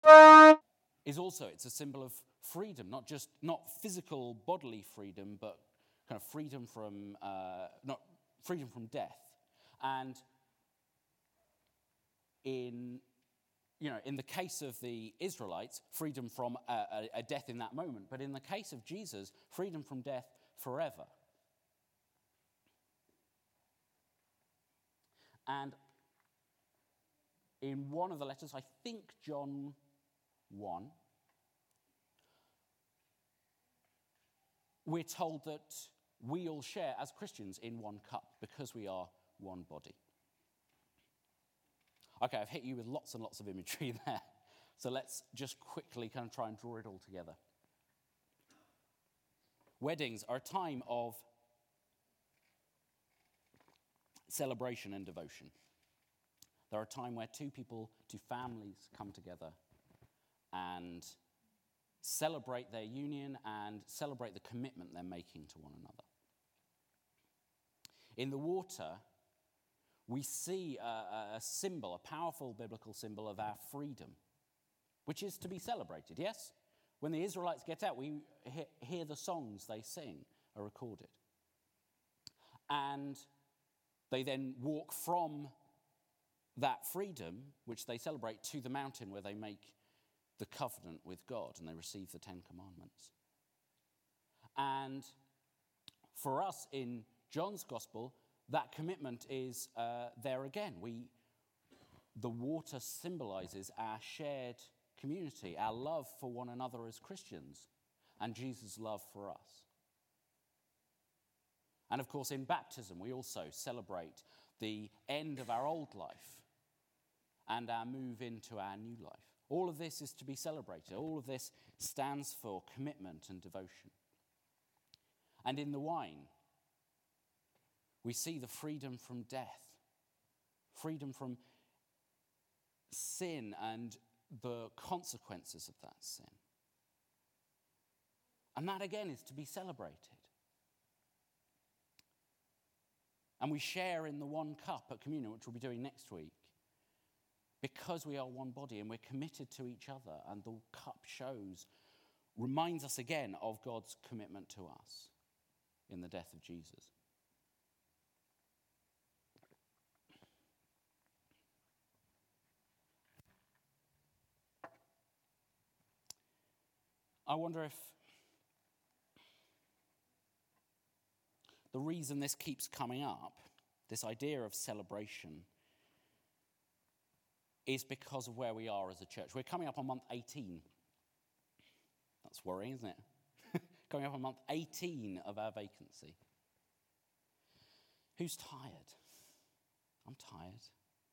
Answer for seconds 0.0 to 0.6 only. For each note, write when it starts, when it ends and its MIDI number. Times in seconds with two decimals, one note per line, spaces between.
0.06 0.51 63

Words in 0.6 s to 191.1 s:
is also it's a symbol of freedom, not just not physical bodily freedom, but kind of freedom from uh, not freedom from death. And in you know, in the case of the Israelites, freedom from a, a, death in that moment, but in the case of Jesus, freedom from death forever. And in one of the letters, I think John 1, we're told that we all share as Christians in one cup because we are one body. Okay, I've hit you with lots and lots of imagery there. So let's just quickly kind of try and draw it all together. Weddings are a time of celebration and devotion. They're a time where two people, two families come together and celebrate their union and celebrate the commitment they're making to one another. In the water, we see a, a, symbol, a powerful biblical symbol of our freedom, which is to be celebrated, yes? When the Israelites get out, we hear the songs they sing are recorded. And they then walk from that freedom, which they celebrate, to the mountain where they make the covenant with God and they receive the Ten Commandments. And for us in John's Gospel, that commitment is uh, there again. We, the water symbolizes our shared community, our love for one another as Christians, and Jesus' love for us. And of course, in baptism, we also celebrate the end of our old life and our move into our new life. All of this is to be celebrated. All of this stands for commitment and devotion. And in the wine, we see the freedom from death, freedom from sin and the consequences of that sin. And that again is to be celebrated. And we share in the one cup at communion, which we'll be doing next week, because we are one body and we're committed to each other. And the cup shows, reminds us again of God's commitment to us in the death of Jesus. I wonder if the reason this keeps coming up, this idea of celebration, is because of where we are as a church. We're coming up on month 18. That's worrying, isn't it? coming up on month 18 of our vacancy. Who's tired? I'm tired.